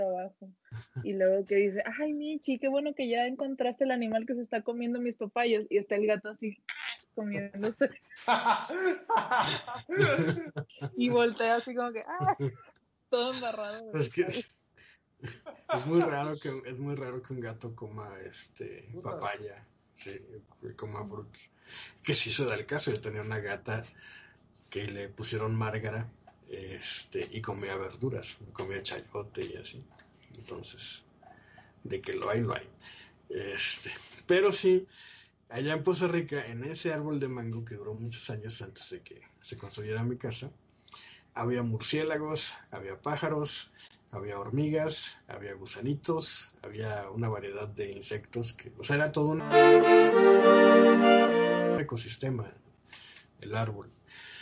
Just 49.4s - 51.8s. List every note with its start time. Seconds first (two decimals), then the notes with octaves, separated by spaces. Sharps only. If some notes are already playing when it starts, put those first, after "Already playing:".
Already playing: D3 A3
49.52 F4 A4
49.82 F4 A4
50.12 G3 A#3 D4 G4 A#4
50.42 A#4 D5
51.02 D5 F5
51.31 F3 A#3 D4 A#4 D5